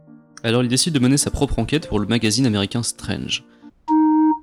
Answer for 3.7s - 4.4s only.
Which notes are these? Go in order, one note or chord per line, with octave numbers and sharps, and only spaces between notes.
D#4